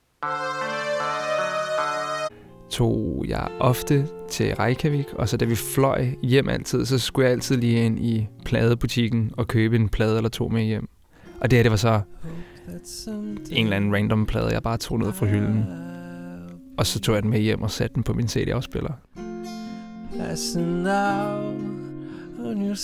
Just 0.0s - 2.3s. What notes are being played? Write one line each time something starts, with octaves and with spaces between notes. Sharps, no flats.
D3 C5
A3 D5
D3 D#5
F#3
D3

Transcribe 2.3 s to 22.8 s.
tog jeg ofte til Reykjavik, og så da vi fløj hjem altid, så skulle jeg altid lige ind i pladebutikken og købe en plade eller to med hjem. Og det her, det var så en eller anden random plade, jeg bare tog ned fra hylden. Og så tog jeg den med hjem og satte den på min CD-afspiller.